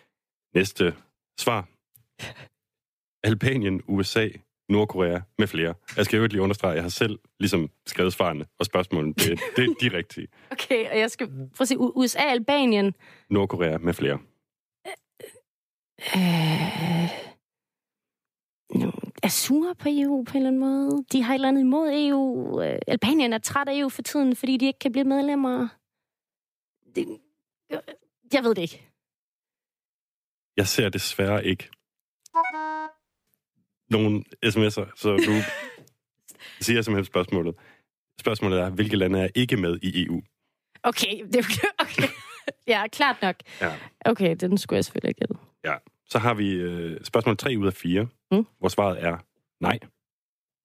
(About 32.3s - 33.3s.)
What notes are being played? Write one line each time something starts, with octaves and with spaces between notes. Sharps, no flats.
E4
F#5
D#4